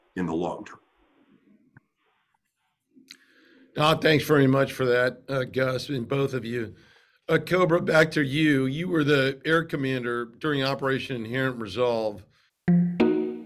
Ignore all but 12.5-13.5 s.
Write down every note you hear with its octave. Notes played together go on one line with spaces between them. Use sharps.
F3
A#3 D#4 F#4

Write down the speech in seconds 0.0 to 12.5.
in the long term. Ah, thanks very much for that, uh, Gus, and both of you. Uh, Cobra, back to you. You were the air commander during Operation Inherent Resolve